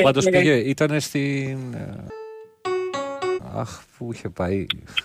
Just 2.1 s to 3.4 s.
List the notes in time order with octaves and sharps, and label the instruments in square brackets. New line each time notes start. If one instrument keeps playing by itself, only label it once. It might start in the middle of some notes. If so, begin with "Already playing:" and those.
Already playing: [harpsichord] A4
F#4
C#4
F#4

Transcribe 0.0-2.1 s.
Πάντως ε, πήγε, ήταν στην... ε,